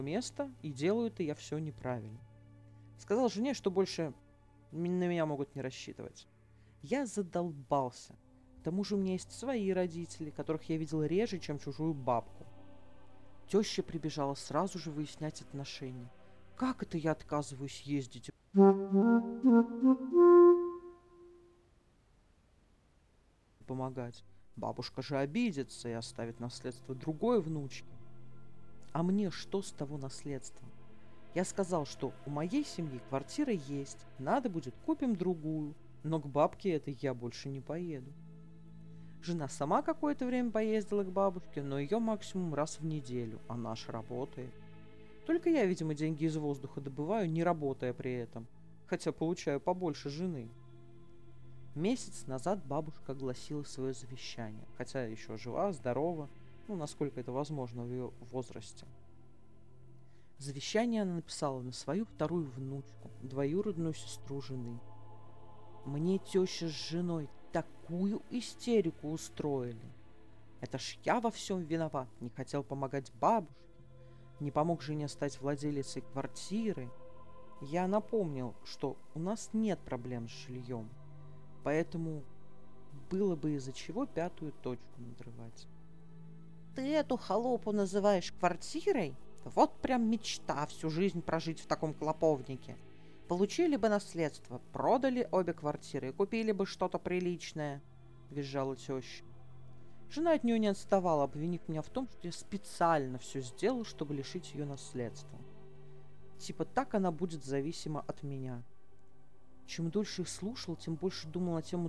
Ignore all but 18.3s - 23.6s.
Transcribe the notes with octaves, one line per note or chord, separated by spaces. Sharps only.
G3
G3
A#3
C4
A#3
C4
F4